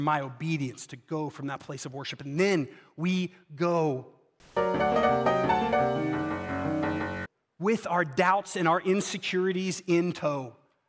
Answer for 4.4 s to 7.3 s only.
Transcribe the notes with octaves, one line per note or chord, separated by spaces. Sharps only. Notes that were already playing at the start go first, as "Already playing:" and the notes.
F#3 A#4 D5
D2
D5 F#5
A#3 D#5
D5 F#5
C3
F#3 D#5 G5
D2
F#5 A5
A#3
D5 F#5
C3
D#3
F#1
F#1
F#2
D#3
F#1
F#1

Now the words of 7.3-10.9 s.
with our doubts and our insecurities in tow,